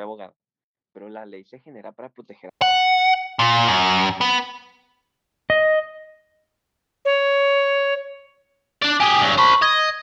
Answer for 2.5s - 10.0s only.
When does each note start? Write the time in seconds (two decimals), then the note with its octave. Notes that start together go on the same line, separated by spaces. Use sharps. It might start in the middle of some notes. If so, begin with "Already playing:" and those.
2.62 F#5
3.39 A#2
3.68 F#2
4.21 B3
5.50 D#5
7.05 C#5
8.82 D4 D5
9.00 G4 G#4 G#5
9.21 G2 F#3
9.38 C5 A5 B5 C#6
9.62 D#5 G#6